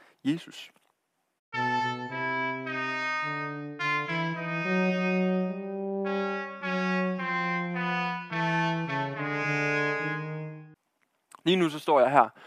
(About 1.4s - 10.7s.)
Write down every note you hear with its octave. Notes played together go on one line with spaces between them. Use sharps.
B2 A4
B2
C3 E4
D#4
D3
D3 F4
E3 E4
E3 D#4
F#3
F#3
G3
C#4
F#3 C#4
F3 C4
B3
E3 A3
C#3 A3
D3 G#3
D3
D#3